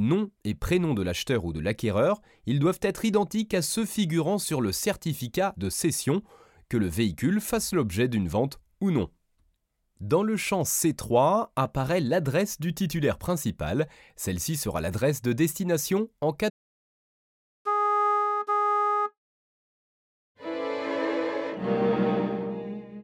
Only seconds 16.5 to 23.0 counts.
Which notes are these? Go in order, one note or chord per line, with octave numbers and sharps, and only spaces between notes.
G#4
G#4
C#4 E4 A4 B4 C5 D5
C2 G2 A#2 D#3 F#3 G#3
G#3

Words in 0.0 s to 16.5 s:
noms et prénoms de l'acheteur ou de l'acquéreur, ils doivent être identiques à ceux figurant sur le certificat de cession, que le véhicule fasse l'objet d'une vente ou non. Dans le champ C3 apparaît l'adresse du titulaire principal, celle-ci sera l'adresse de destination en cas